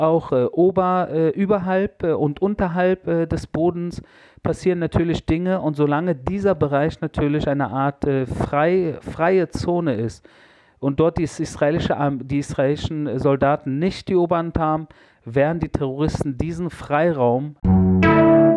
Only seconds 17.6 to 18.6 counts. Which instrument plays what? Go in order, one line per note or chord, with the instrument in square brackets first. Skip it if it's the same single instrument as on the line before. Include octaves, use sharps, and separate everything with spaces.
[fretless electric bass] F#2
[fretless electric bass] D3 A3 [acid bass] E4